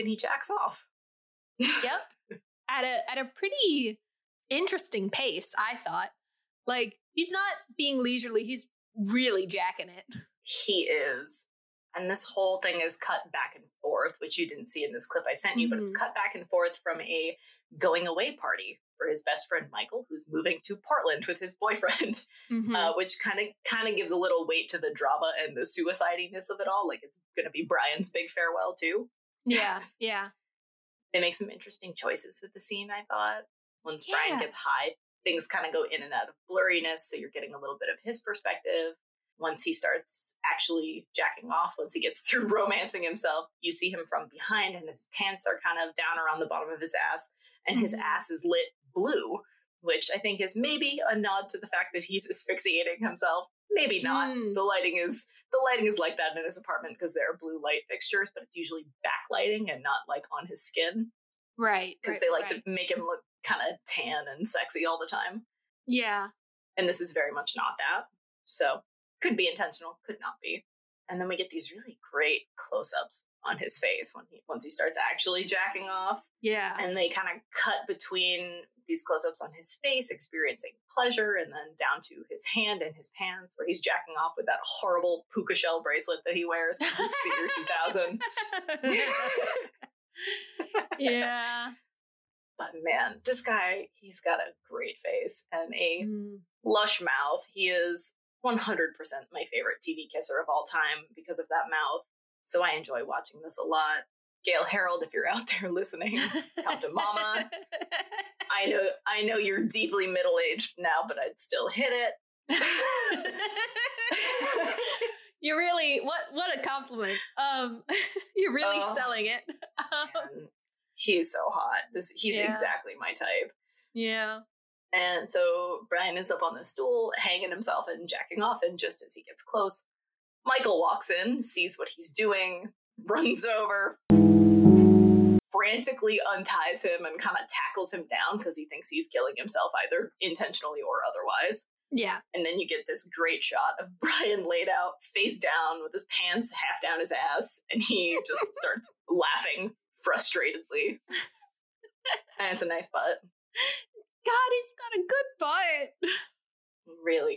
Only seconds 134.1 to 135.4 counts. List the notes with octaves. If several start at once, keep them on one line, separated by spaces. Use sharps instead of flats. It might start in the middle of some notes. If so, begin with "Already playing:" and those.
Already playing: G#2 E3
G#2 F#3